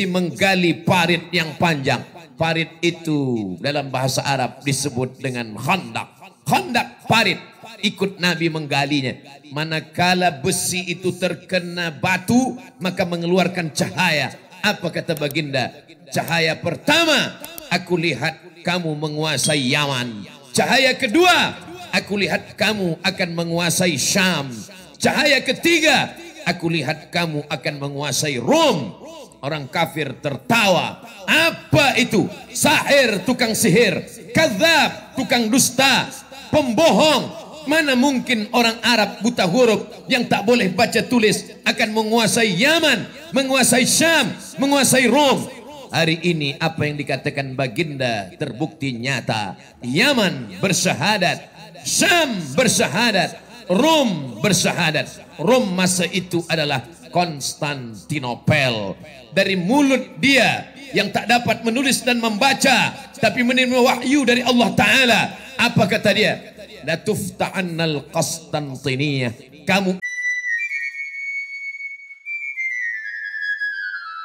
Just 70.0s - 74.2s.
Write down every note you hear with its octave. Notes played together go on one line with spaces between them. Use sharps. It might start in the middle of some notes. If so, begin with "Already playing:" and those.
B6
A#6
D7
C#7
C#7
C#7
C#7
D7
C#7
C7
B6
A#6
A6
G#6
A6
G#6
A6
G#6
G#6
G6
F#6
F6
E6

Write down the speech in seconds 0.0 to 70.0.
menggali parit yang panjang. Parit itu dalam bahasa Arab disebut dengan khandak. Khandak parit ikut Nabi menggalinya. Manakala besi itu terkena batu, maka mengeluarkan cahaya. Apa kata baginda? Cahaya pertama, aku lihat kamu menguasai Yaman. Cahaya kedua, aku lihat kamu akan menguasai Syam. Cahaya ketiga, aku lihat kamu akan menguasai Rom. Orang kafir tertawa. Apa itu? Sahir, tukang sihir. Kadzab, tukang dusta. Pembohong. Mana mungkin orang Arab buta huruf yang tak boleh baca tulis akan menguasai Yaman, menguasai Syam, menguasai Rom. Hari ini apa yang dikatakan baginda terbukti nyata. Yaman bersyahadat, Syam bersyahadat, Rom bersyahadat. Rom masa itu adalah Konstantinopel. Dari mulut dia yang tak dapat menulis dan membaca tapi menerima wahyu dari Allah Taala. Apa kata dia? La tufta'annal Konstantiniyah. Kamu